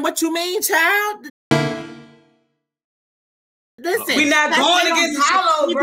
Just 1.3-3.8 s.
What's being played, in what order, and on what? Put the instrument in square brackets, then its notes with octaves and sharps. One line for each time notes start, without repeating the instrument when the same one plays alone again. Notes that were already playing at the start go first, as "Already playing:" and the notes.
[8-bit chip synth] D3 A#3 E4